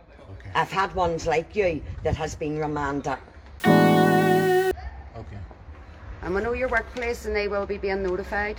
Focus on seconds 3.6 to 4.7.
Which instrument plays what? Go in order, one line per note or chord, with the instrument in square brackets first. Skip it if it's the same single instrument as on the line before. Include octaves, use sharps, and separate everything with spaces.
[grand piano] A2 E3 G#3 B3 D4 [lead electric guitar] F#4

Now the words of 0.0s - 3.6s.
Okay. I've had ones like you that has been remanded.